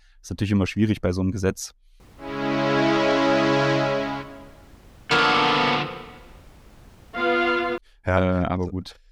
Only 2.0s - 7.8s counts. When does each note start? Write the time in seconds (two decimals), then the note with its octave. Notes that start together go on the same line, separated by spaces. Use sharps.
2.17 C#3 G#3 C#4 E4
5.11 D3 F3 A#3 B3 A4 C#5
7.15 B3 F4 F5